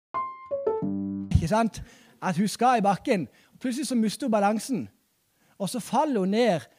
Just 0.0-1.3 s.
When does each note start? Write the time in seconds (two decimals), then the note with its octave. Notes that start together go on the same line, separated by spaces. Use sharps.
0.14 C6
0.51 C#5
0.67 A4
0.82 G2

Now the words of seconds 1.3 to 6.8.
ikke sant? At hun skal i bakken. Og plutselig så mister hun balansen. Og så faller hun ned